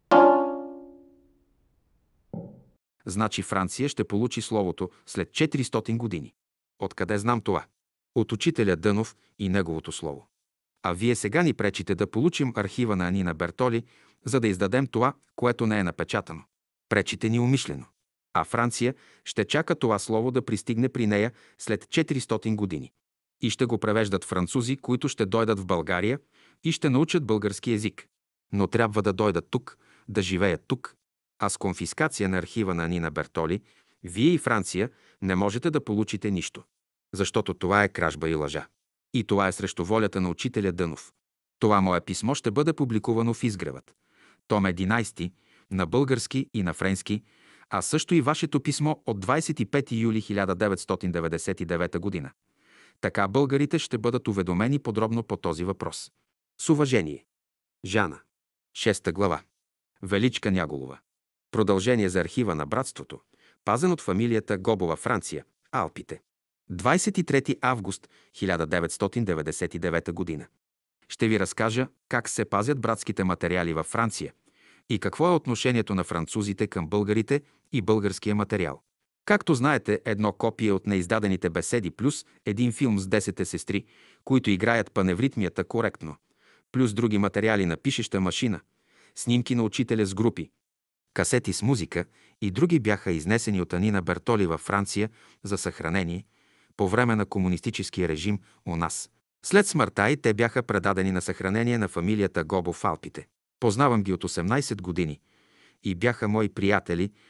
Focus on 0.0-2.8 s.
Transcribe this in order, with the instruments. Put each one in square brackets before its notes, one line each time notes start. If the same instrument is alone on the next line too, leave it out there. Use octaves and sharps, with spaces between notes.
[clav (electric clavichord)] C#4 D4 F4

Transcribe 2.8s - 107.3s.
Значи Франция ще получи словото след 400 години. Откъде знам това? От учителя Дънов и неговото слово. А вие сега ни пречите да получим архива на Анина Бертоли, за да издадем това, което не е напечатано. Пречите ни умишлено. А Франция ще чака това слово да пристигне при нея след 400 години. И ще го превеждат французи, които ще дойдат в България и ще научат български язик. Но трябва да дойдат тук, да живеят тук. А с конфискация на архива на Нина Бертоли, вие и Франция не можете да получите нищо. Защото това е кражба и лъжа. И това е срещу волята на учителя Дънов. Това мое писмо ще бъде публикувано в Изгревът. Том 11 на български и на френски, а също и вашето писмо от 25 юли 1999 г. Така българите ще бъдат уведомени подробно по този въпрос. С уважение. Жана. Шеста глава. Величка Няголова. Продължение за архива на братството, пазен от фамилията Гобова, Франция, Алпите. 23 август 1999 г. Ще ви разкажа как се пазят братските материали във Франция и какво е отношението на французите към българите и българския материал. Както знаете, едно копие от неиздадените беседи плюс един филм с 10 сестри, които играят паневритмията коректно, плюс други материали на пишеща машина, снимки на учителя с групи, касети с музика и други бяха изнесени от Анина Бертоли във Франция за съхранение по време на комунистическия режим у нас. След смъртта и те бяха предадени на съхранение на фамилията Гобо в Алпите. Познавам ги от 18 години и бяха мои приятели,